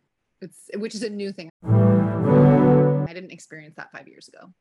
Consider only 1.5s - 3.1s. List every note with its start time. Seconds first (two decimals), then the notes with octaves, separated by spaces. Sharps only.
1.66 A2 E3 G3
2.23 D3 F#3 B3